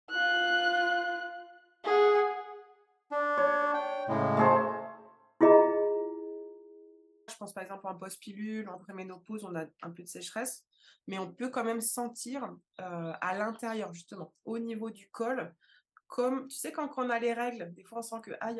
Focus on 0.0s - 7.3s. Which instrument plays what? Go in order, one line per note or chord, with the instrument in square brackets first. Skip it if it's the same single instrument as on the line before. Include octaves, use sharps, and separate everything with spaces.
[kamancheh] F4 F#6
G#4 F#5
[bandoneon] D4
[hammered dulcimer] C#5
[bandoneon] G5
A2 C#3 G#3
[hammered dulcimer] A3 G#4 C5
[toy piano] E4 F4 G#4 D#5 A#5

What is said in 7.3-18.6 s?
Je pense par exemple en post-pilule, en préménopause, on a un peu de sécheresse, mais on peut quand même sentir euh, à l'intérieur, justement, au niveau du col. Comme, tu sais, quand, on a les règles, des fois, on sent qu'il ah, y